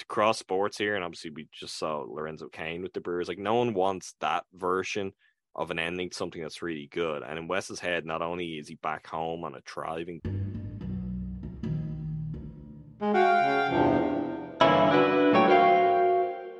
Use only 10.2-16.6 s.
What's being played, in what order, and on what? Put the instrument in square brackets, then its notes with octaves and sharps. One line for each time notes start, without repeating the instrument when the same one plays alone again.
[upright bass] G2
A1
B1 F#2
C#2
A#1 D#3
D2
[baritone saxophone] G#3
[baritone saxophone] F#4 [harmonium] F5 G5
[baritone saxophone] C#3
[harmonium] E2 G2 C3 [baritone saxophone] F3
[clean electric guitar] G2 D3 E3 A#3 C#4 E4
D4 E4 F#4 B4
A#2 F#3 A3 C#5 G5
F#4 A#4 C5 D5 F5 G5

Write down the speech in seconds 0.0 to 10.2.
cross sports here, and obviously we just saw Lorenzo Cain with the Brewers. Like no one wants that version of an ending something that's really good. And in West's head, not only is he back home on a thriving